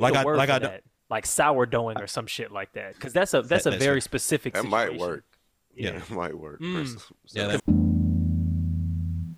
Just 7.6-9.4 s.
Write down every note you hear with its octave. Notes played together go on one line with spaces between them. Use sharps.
F2 E3 G3 A3 B3 D4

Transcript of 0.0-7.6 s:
like a I word like for I that, like sourdoughing or some shit like that, because that's a that's That- a that's very right. specific. That might work. Yeah. it might work. Hmm. Yeah, Because